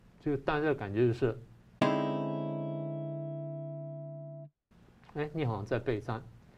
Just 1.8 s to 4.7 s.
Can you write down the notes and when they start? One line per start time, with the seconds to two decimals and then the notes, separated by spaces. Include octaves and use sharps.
1.82 D3 G#3 C4 C#4 D#4 E4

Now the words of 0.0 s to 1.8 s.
就大家的感觉就是，